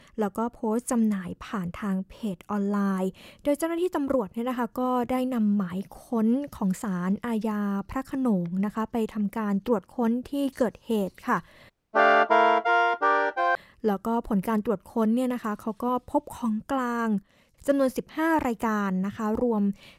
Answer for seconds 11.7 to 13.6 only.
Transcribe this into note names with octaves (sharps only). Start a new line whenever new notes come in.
A3 D4 G4 D5 F5
A3 E4 A#4 F5
F4 A#4 F5
D4 G4 A#4 D5
F4 C5 G5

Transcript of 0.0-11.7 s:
แล้วก็โพสต์จำหน่ายผ่านทางเพจออนไลน์โดยเจ้าหน้าที่ตำรวจเนี่ยนะคะก็ได้นำหมายค้นของศาลอาญาพระขนงนะคะ ไปทำการตรวจค้นที่เกิดเหตุค่ะ